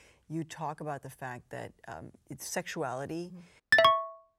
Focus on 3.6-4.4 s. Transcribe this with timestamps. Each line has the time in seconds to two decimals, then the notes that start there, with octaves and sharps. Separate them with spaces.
3.72 A6
3.78 E5
3.85 C#6